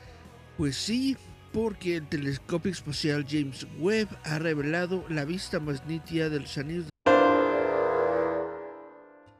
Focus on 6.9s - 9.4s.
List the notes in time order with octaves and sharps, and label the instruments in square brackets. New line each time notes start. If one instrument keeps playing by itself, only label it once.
[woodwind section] E2 A#2 [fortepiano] D4 C5 F5